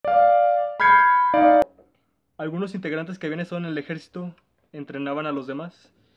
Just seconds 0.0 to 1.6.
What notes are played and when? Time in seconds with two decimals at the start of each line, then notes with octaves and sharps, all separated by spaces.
0.05 D5 F5
0.80 B5 F6 G6 G#6 C7 C#7
1.34 D#4 D5 F5